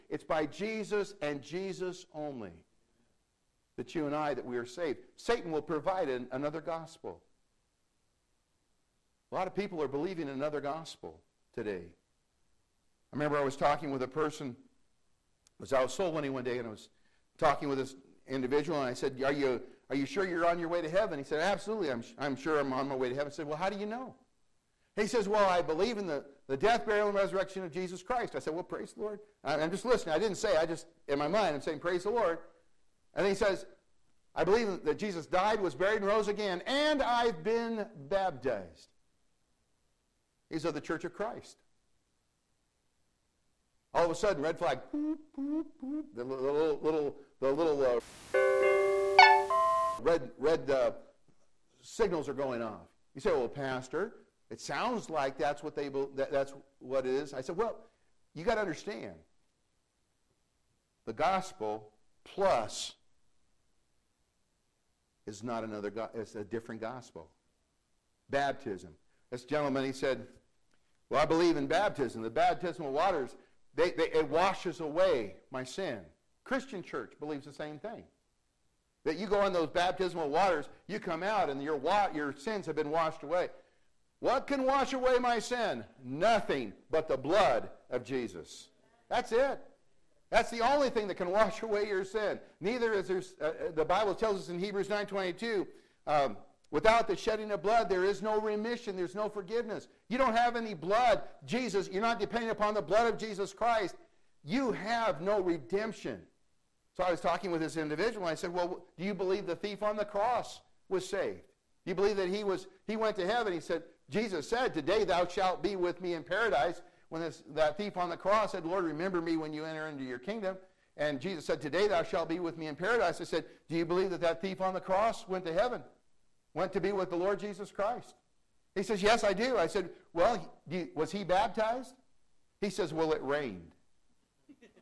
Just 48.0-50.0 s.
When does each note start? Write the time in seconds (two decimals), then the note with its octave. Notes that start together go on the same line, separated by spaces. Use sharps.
48.34 G4 C5 D5
48.61 F#4 G4 D5
49.19 F#5 A5
49.50 E5 C6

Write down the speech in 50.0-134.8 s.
red, red uh, signals are going off. You say, well, Pastor, it sounds like that's what, they, that, that's what it is. I said, well, you got to understand. The gospel plus is not another, God, it's a different gospel. Baptism. This gentleman, he said, well, I believe in baptism. The baptismal waters, they, they, it washes away my sin. Christian church believes the same thing. That you go in those baptismal waters, you come out, and your, your sins have been washed away. What can wash away my sin? Nothing but the blood of Jesus. That's it. That's the only thing that can wash away your sin. Neither is there, uh, uh the Bible tells us in Hebrews 9.22, um, without the shedding of blood, there is no remission, there's no forgiveness. You don't have any blood. Jesus, you're not depending upon the blood of Jesus Christ. you have no redemption. So I was talking with this individual, and I said, Well, do you believe the thief on the cross was saved? Do you believe that he was he went to heaven? He said, Jesus said, Today thou shalt be with me in paradise. When this, that thief on the cross said, Lord, remember me when you enter into your kingdom. And Jesus said, Today thou shalt be with me in paradise. I said, Do you believe that that thief on the cross went to heaven? Went to be with the Lord Jesus Christ? He says, Yes, I do. I said, Well, was he baptized? He says, Well, it rained.